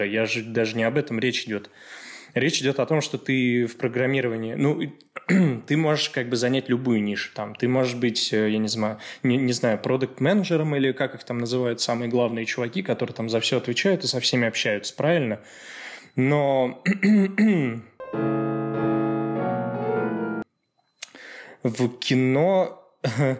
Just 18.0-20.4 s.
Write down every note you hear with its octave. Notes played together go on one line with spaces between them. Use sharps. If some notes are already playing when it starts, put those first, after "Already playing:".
Already playing: C5
C#3 E3 A3
C#3 E3 A3
B2 F#3 A#3 C#5
G#4
A4
A#4
A2 F3 G#3 B4
A#4